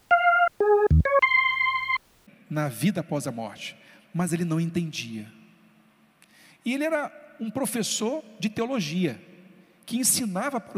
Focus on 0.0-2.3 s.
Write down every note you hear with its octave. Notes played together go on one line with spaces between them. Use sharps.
F5
G#4
D#2
C#5
C6